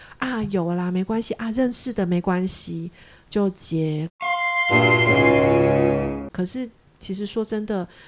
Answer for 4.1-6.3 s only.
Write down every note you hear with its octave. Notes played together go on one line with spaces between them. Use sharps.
F5 C6
G2 A#2 F4 F#4 E5
C#2 G#2 C#3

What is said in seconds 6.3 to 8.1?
可是其实说真的，